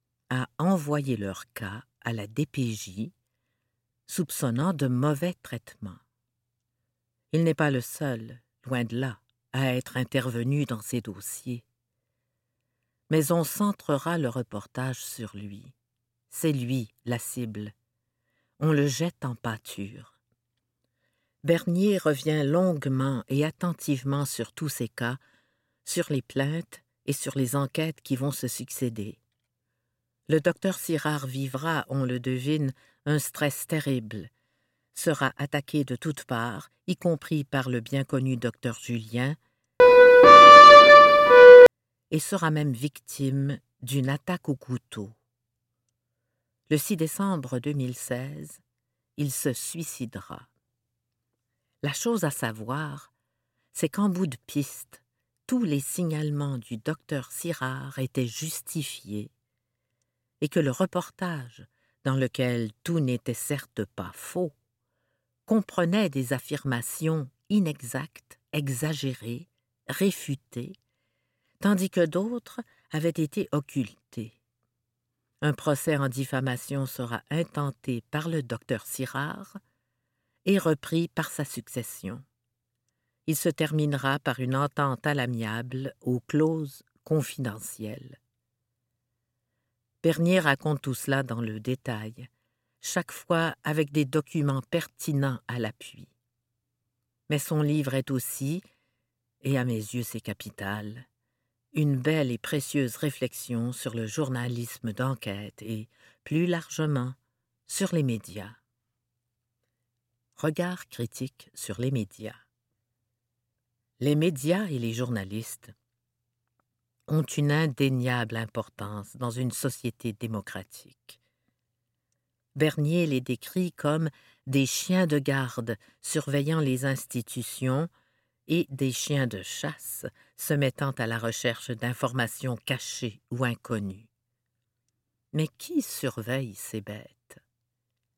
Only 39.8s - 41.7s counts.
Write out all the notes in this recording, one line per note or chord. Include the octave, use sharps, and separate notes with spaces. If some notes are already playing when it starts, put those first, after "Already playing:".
Already playing: B4
D5
B4